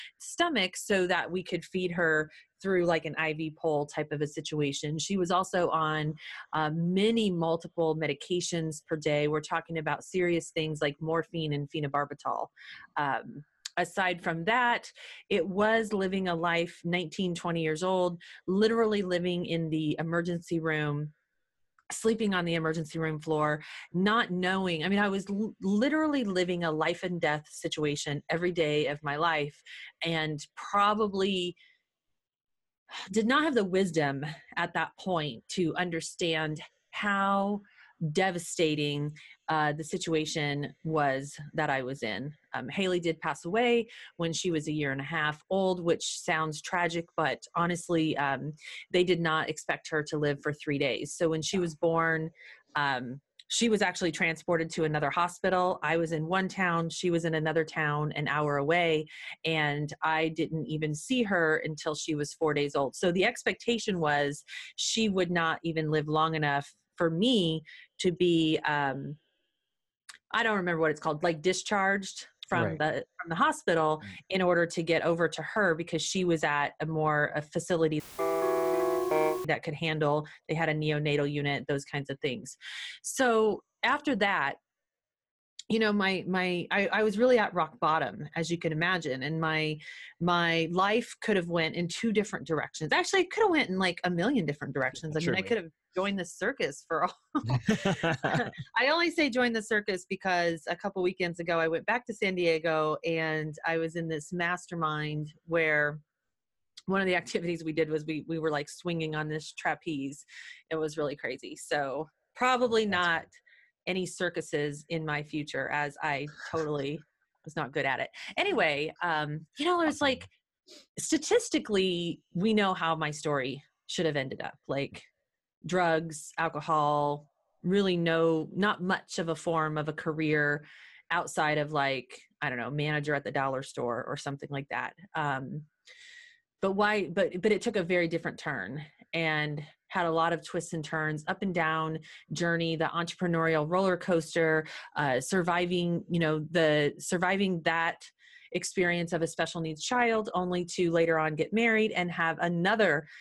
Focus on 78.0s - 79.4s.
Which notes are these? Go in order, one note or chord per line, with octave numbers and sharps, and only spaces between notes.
E3 G4
F#4
F#4
F4
F#4
F4
D#3 F#4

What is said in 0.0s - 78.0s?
stomach so that we could feed her through like an IV pole type of a situation. She was also on uh, many multiple medications per day. We're talking about serious things like morphine and phenobarbital. Um, aside from that, it was living a life 19, 20 years old, literally living in the emergency room sleeping on the emergency room floor, not knowing. I mean, I was l- literally living a life and death situation every day of my life, and probably did not have the wisdom at that point to understand how devastating uh, the situation was that I was in. Um, Haley did pass away when she was a year and a half old, which sounds tragic, but honestly, um, they did not expect her to live for three days. So when she was born, um, she was actually transported to another hospital. I was in one town, she was in another town an hour away, and I didn't even see her until she was four days old. So the expectation was she would not even live long enough for me to be um, I don't remember what it's called, like discharged from Right. the from the hospital Mm. in order to get over to her because she was at a more a facility